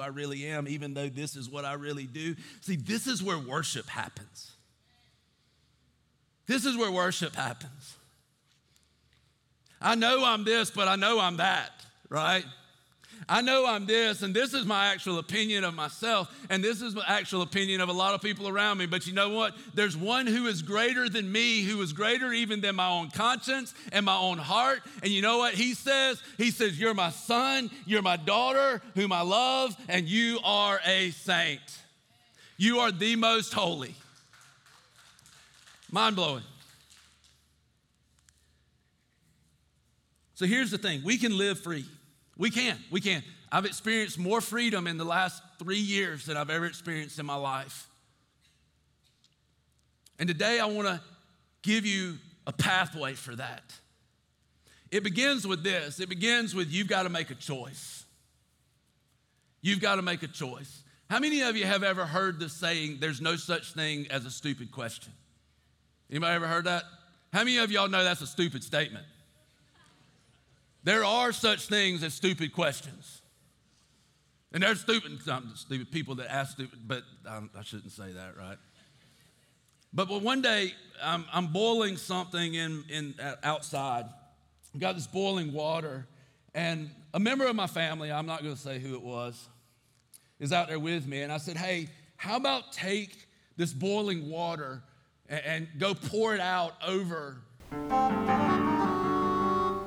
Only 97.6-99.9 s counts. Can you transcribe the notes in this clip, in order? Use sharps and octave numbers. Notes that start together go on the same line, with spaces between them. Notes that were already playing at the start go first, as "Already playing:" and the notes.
D3
A3 C4
G2
A1 C4
D4
D3 F#4
G2 D#4
G4
G2 F#4
D3
G2
G3
G3